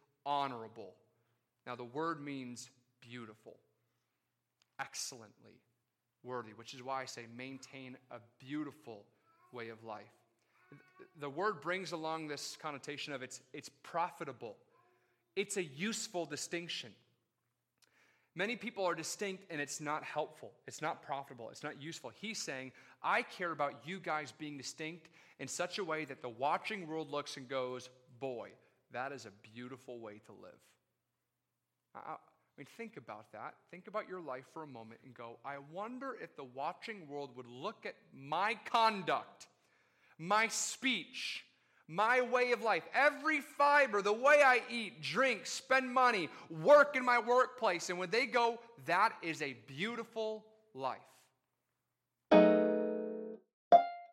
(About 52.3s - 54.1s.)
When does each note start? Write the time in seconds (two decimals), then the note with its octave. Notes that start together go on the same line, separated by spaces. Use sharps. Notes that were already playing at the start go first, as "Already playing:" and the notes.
52.31 F#3 A3 B3 D#4 G#4
53.72 F5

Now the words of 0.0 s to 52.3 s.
honorable. Now, the word means beautiful, excellently worthy, which is why I say maintain a beautiful way of life. The word brings along this connotation of it's, it's profitable, it's a useful distinction. Many people are distinct and it's not helpful. It's not profitable. It's not useful. He's saying, I care about you guys being distinct in such a way that the watching world looks and goes, boy, that is a beautiful way to live. I, mean, think about that. Think about your life for a moment and go, I wonder if the watching world would look at my conduct, my speech, my way of life, every fiber, the way I eat, drink, spend money, work in my workplace, and when they go, that is a beautiful life.